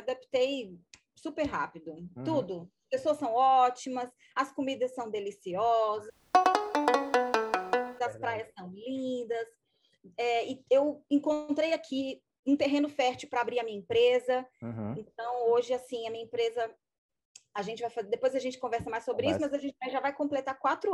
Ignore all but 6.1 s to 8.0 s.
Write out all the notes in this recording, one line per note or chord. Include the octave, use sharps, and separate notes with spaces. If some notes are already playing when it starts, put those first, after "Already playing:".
F#4
F#4
G#4
D4
B3
C#4
B3
A3
F#3
B3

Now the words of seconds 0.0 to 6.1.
adaptei super rápido, uhum. tudo. As pessoas são ótimas, as comidas são deliciosas,